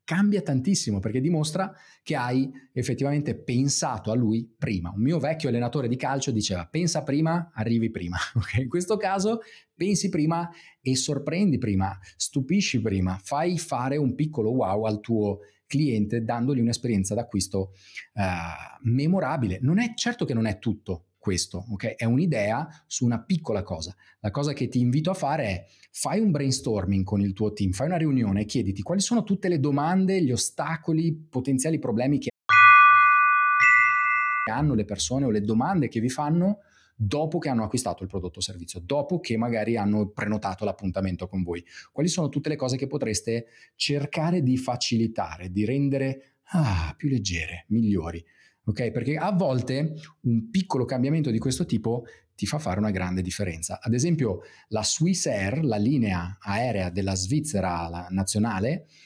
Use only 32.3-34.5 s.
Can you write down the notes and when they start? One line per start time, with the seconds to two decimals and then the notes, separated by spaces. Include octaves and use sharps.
32.49 D6 F#6 B6 C7 D#7
33.60 B6 C7 E7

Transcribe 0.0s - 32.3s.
Cambia tantissimo perché dimostra che hai effettivamente pensato a lui prima. Un mio vecchio allenatore di calcio diceva pensa prima, arrivi prima. Okay? In questo caso pensi prima e sorprendi prima, stupisci prima, fai fare un piccolo wow al tuo cliente dandogli un'esperienza d'acquisto uh, memorabile. Non è certo che non è tutto questo, ok? È un'idea su una piccola cosa. La cosa che ti invito a fare è fai un brainstorming con il tuo team, fai una riunione e chiediti quali sono tutte le domande, gli ostacoli, potenziali problemi che